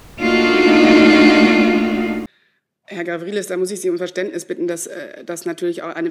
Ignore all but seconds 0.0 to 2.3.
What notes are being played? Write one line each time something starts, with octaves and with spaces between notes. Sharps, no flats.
A3 A#3 D4 D#4 F4 F#4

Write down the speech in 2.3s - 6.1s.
Herr Gavrilis, da muss ich Sie um Verständnis bitten, dass äh, das natürlich auch eine